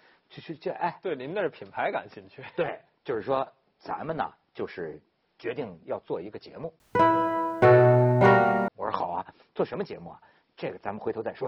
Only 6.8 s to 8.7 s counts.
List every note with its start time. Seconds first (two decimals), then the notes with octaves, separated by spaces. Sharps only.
6.95 E4 B4
7.62 B2 F#4 A4
8.21 G3 A#3 F#4 A#4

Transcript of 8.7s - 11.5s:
我说好啊，做什么节目啊？这个咱们回头再说。